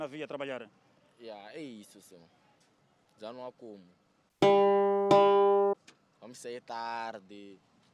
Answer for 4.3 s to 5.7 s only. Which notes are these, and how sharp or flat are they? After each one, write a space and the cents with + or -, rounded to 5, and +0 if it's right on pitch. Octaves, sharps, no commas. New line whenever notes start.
G3 +30
G3 +35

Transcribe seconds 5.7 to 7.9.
Vamos sair tarde,